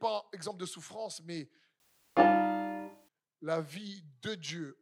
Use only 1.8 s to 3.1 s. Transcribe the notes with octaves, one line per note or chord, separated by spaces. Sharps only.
G3 D#4 F4 A5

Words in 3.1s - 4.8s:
la vie de Dieu